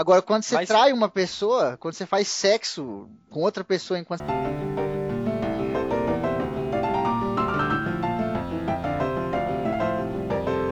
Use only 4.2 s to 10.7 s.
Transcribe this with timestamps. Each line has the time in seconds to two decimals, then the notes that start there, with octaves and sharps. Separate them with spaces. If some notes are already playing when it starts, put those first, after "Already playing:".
Already playing: D2
4.28 C3 F5 A5
4.45 D3
4.61 G3
4.77 D3 G4 A#4
4.94 G3
5.09 A#2
5.26 A3
5.42 C2
5.59 C3
5.75 C2 A4 C5
5.91 A#2 A#4 D5
6.07 E2 A#4 D5
6.24 C3 C5 E5
6.40 D2
6.56 C3
6.72 A2 D5 F5
6.83 F5 A5
6.88 G3
6.94 G5 A#5
7.05 A#2 A#5 D6
7.21 G3
7.37 D2 C6 E6
7.48 D6 F6
7.54 D3
7.59 E6 G6
7.70 A2 E6 G6
7.86 F3
8.02 A#2 F5 A5
8.19 A3
8.35 F2
8.51 E3
8.68 F2 E5 G5
8.84 D3 D5 F5
9.00 C3 C5 E5
9.16 F3
9.33 D2 D5 F5
9.49 C3
9.65 A2 E5
9.72 F5
9.80 F3 C5 E5
9.98 C3
10.14 G3
10.30 F2 A#4 D5
10.47 C3 A4 C5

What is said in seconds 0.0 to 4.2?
Agora, quando você Mas- trai uma pessoa, quando você faz sexo com outra pessoa enquanto